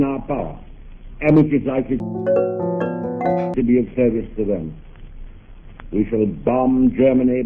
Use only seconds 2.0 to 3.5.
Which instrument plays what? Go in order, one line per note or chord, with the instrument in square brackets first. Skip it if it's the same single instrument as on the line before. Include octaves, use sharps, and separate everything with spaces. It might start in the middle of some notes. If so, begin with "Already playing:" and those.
Already playing: [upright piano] A2 F3
F#4
[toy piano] C#5
[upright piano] F#4 [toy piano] B4
[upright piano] F3
[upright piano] B3 [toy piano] B4 D5
[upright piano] B3
[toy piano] F#5
[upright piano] F3 [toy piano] C#5 F5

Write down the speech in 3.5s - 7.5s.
to be of service to them. We shall bomb Germany